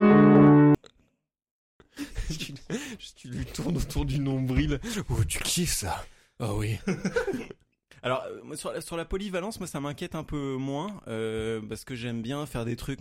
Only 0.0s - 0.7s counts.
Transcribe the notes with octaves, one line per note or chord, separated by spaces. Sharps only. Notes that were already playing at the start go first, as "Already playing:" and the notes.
Already playing: G#3 D4 F#4
D3
D3